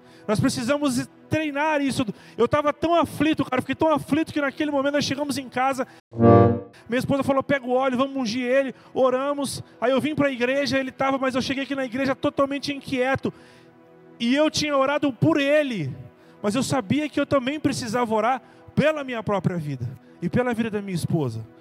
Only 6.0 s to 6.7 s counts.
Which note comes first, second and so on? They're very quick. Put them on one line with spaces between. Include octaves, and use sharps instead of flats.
A#2 G2 A#3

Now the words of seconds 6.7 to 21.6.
minha esposa falou: pega o óleo, vamos ungir ele, oramos. Aí eu vim para a igreja, ele estava, mas eu cheguei aqui na igreja totalmente inquieto. E eu tinha orado por ele, mas eu sabia que eu também precisava orar pela minha própria vida e pela vida da minha esposa,